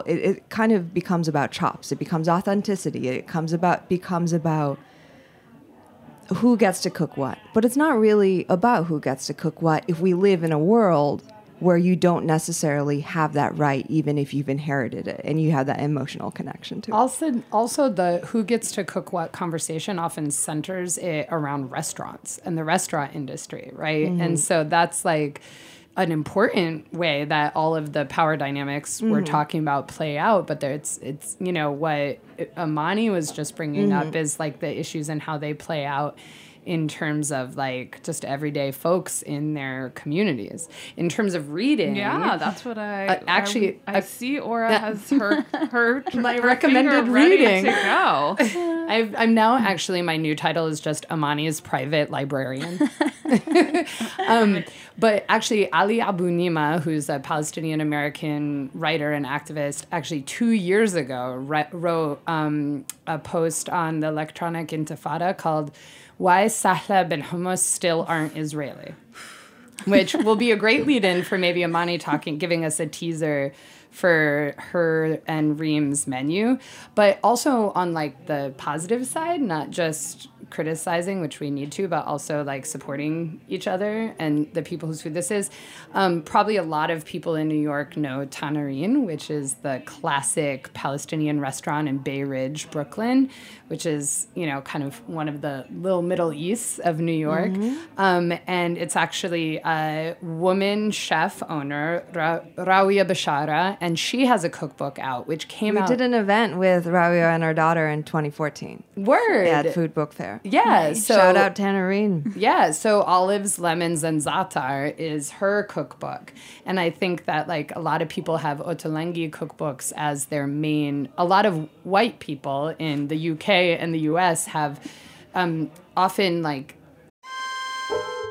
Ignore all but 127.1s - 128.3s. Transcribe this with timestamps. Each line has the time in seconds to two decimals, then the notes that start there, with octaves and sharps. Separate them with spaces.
127.27 C6 G6
127.90 G#4 A4 B4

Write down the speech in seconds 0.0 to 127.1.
It, it, kind of becomes about chops. It becomes authenticity. It comes about becomes about who gets to cook what. But it's not really about who gets to cook what. If we live in a world where you don't necessarily have that right, even if you've inherited it and you have that emotional connection to it. Also, also the who gets to cook what conversation often centers it around restaurants and the restaurant industry, right? Mm-hmm. And so that's like an important way that all of the power dynamics mm-hmm. we're talking about play out but there, it's it's you know what amani was just bringing mm-hmm. up is like the issues and how they play out in terms of like just everyday folks in their communities. In terms of reading, yeah, that's what I uh, actually I, I, see. Ora that, has her her my her recommended reading. to go. i am now actually my new title is just Amani's private librarian. um, but actually, Ali Abunimah, who's a Palestinian American writer and activist, actually two years ago re- wrote um, a post on the electronic intifada called why Sahla bin Hummus still aren't Israeli, which will be a great lead in for maybe Amani talking, giving us a teaser for her and Reem's menu, but also on like the positive side, not just criticizing, which we need to, but also like supporting each other and the people whose food this is. Um, probably a lot of people in New York know Tanoreen, which is the classic Palestinian restaurant in Bay Ridge, Brooklyn, which is, you know, kind of one of the little Middle East of New York. Mm-hmm. Um, and it's actually a woman chef owner, Ra- Rawia Bishara, and she has a cookbook out, which came we out. We did an event with Rawia and her daughter in 2014. Word. At Food Book Fair. Yeah. Nice. So, Shout out Tanoreen. Yeah. So Olives, Lemons, and Za'atar is her cookbook. And I think that like a lot of people have Ottolenghi cookbooks as their main, a lot of white people in the UK and the US have um, often like